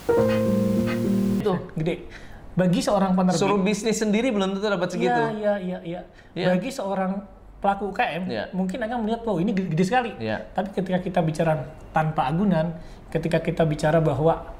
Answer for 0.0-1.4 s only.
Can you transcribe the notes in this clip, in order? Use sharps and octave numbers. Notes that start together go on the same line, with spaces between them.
A#4
A2 C5
G3
A#2
G3